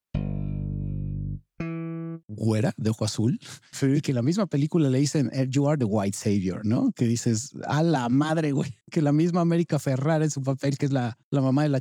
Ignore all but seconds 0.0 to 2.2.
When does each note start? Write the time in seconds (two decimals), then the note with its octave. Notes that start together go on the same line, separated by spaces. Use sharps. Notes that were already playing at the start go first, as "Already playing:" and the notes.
0.14 G1
1.60 E3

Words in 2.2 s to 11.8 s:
güera, de ojo azul. Sí. Y que en la misma película le dicen, eh, you are the white savior, ¿no? Que dices, a la madre, güey. Que la misma América Ferrara en su papel, que es la, la mamá de la